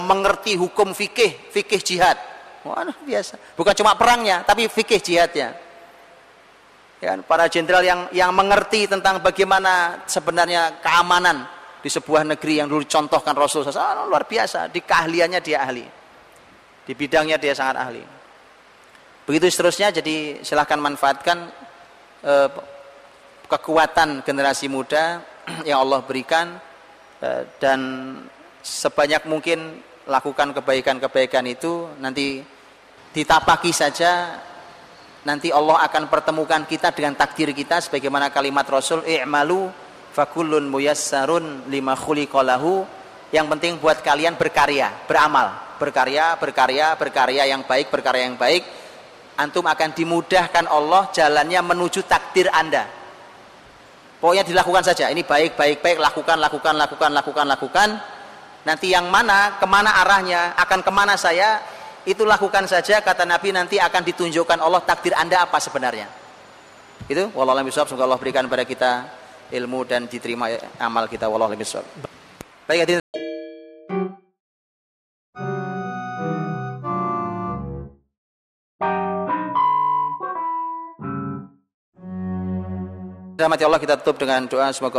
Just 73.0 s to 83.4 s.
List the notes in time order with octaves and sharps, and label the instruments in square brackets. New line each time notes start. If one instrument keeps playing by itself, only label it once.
[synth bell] E4 A#4 D#5
[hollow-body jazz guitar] F#3 G4
[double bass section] C#3 F#3 G3 [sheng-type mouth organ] F#5 D#6
[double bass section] B2
D#3 E3 G3
C3
[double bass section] F#2 A2 F#3 [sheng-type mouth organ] D4 F4 D5
[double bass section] C#2
[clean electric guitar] F#2 G4 D#5 F#5 G5 A#5
B1 D4 D#4 C5 D#5 B5
D3 B5 C6
F#4 C5
E4
D2 G2 C#3
[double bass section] F#2 F#3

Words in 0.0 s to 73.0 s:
mengerti hukum fikih, fikih jihad. Wah, biasa. Bukan cuma perangnya, tapi fikih jihadnya. Ya, para jenderal yang yang mengerti tentang bagaimana sebenarnya keamanan di sebuah negeri yang dulu contohkan Rasul SAW luar biasa. Di keahliannya dia ahli. Di bidangnya dia sangat ahli. Begitu seterusnya jadi silahkan manfaatkan eh, kekuatan generasi muda yang Allah berikan eh, dan sebanyak mungkin lakukan kebaikan-kebaikan itu nanti ditapaki saja nanti Allah akan pertemukan kita dengan takdir kita sebagaimana kalimat Rasul i'malu fakullun muyassarun lima khuliqalahu yang penting buat kalian berkarya beramal. Berkarya berkarya berkarya yang baik berkarya yang baik. Antum akan dimudahkan Allah jalannya menuju takdir anda. Pokoknya dilakukan saja. Ini baik baik baik. Lakukan lakukan lakukan lakukan lakukan. Nanti yang mana ke mana arahnya akan ke mana saya itu lakukan saja kata Nabi nanti akan ditunjukkan Allah takdir anda apa sebenarnya itu wallahualam semoga Allah berikan pada kita ilmu dan diterima amal kita wallahu a'lam Baik hadirin